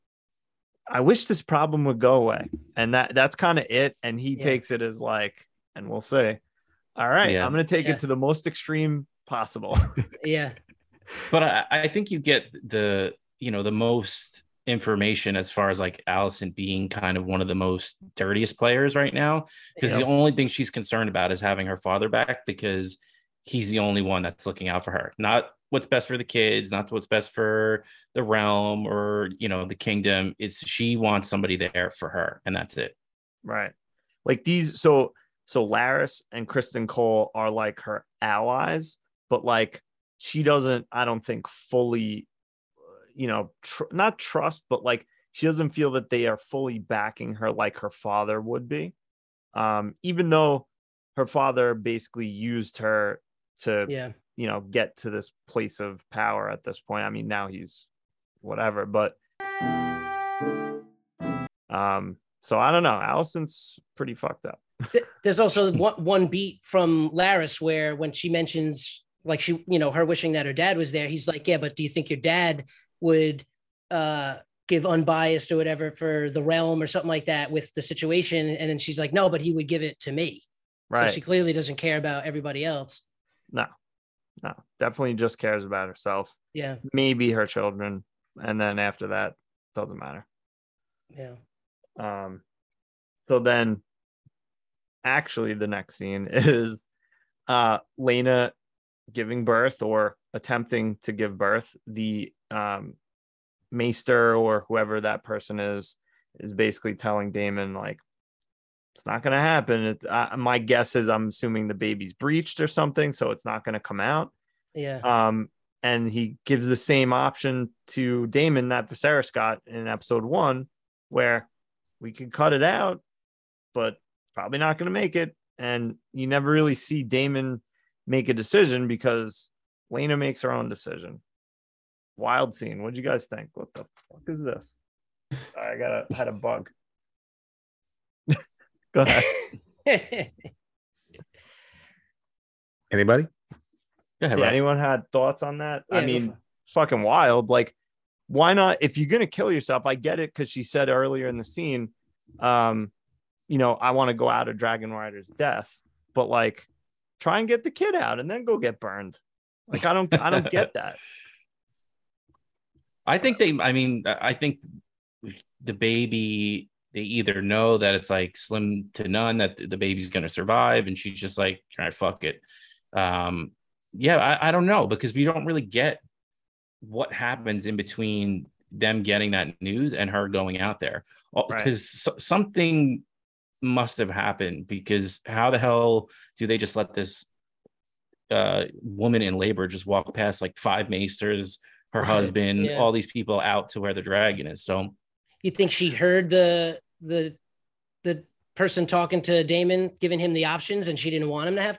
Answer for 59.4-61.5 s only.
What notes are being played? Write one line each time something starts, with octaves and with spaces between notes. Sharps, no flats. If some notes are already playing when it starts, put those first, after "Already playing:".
Already playing: G4 G5
E2 B2 B3 E4
D3 A3 E4
E2 C3 G3 E4 E5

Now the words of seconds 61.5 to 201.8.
um so I don't know. Alicent's pretty fucked up. There's also one, one beat from Larys where when she mentions like she, you know, her wishing that her dad was there, he's like, yeah, but do you think your dad would uh give unbiased or whatever for the realm or something like that with the situation? And then she's like, no, but he would give it to me. Right. So she clearly doesn't care about everybody else. No, no, definitely just cares about herself, Yeah, maybe her children, and then after that, doesn't matter. yeah, Um, so then, actually, the next scene is uh Laena giving birth or attempting to give birth. The um maester or whoever that person is is basically telling Daemon like it's not going to happen. It, uh, my guess is I'm assuming the baby's breached or something, so it's not going to come out. yeah, Um, and he gives the same option to Daemon that Viserys got in episode one, where we could cut it out, but probably not going to make it. And you never really see Daemon make a decision because Laena makes her own decision. Wild scene. What'd you guys think? What the fuck is this? I got a had a bug. Go ahead. Anybody? Go ahead, Yeah, Rob. anyone had thoughts on that? Yeah, I mean, fucking wild. Like, why not? If you're gonna kill yourself, I get it because she said earlier in the scene, um, you know, I want to go out of Dragon Rider's death, but like, try and get the kid out and then go get burned. Like, I don't, I don't get that. I think they, I mean, I think the baby, they either know that it's like slim to none that the baby's going to survive, and she's just like, all right, fuck it. Um, yeah, I, I don't know because we don't really get what happens in between them getting that news and her going out there Right. because something must have happened because how the hell do they just let this uh woman in labor just walk past like five maesters her Right, husband yeah. all these people out to where the dragon is so you think she heard the the the person talking to Daemon, giving him the options, and she didn't want him to have